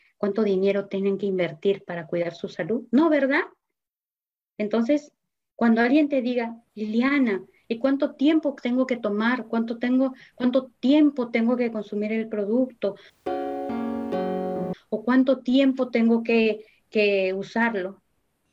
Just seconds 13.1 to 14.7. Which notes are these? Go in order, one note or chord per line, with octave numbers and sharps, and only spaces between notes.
C#4 F4 G#4 C#5 F#5
A#3 C#4
F#3 G#4 C#5 F#5
F3 G#3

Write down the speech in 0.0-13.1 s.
cuánto dinero tienen que invertir para cuidar su salud. No, ¿verdad? Entonces, cuando alguien te diga, Liliana, ¿y cuánto tiempo tengo que tomar? ¿Cuánto, tengo, ¿Cuánto tiempo tengo que consumir el producto?